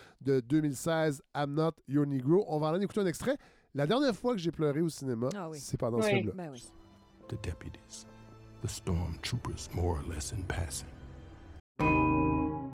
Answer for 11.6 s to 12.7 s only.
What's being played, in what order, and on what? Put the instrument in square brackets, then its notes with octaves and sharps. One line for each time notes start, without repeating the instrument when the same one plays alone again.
[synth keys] G#1 D#2 [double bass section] C3 C#4 [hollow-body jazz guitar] D#3 [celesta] B5 D#7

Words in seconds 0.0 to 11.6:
de 2016, I'm Not Your Negro. On va en écouter un extrait. La dernière fois que j'ai pleuré au cinéma, Ah oui. c'est pendant ce Oui. film-là. Ben oui. the deputies, the stormtroopers more or less in passing.